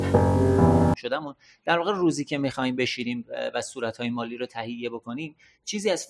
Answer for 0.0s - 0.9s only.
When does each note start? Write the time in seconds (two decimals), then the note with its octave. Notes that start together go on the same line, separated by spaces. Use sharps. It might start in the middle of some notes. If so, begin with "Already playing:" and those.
Already playing: F#1
0.14 F#1
0.36 C3
0.58 E2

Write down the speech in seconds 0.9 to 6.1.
شدهمون. در واقع روزی که می‌خوایم بشیریم و صورت های مالی رو تهیه بکنیم چیزی از